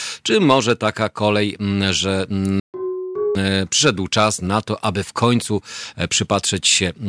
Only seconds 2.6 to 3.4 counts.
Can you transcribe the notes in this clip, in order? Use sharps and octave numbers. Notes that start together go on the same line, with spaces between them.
F#4
G#4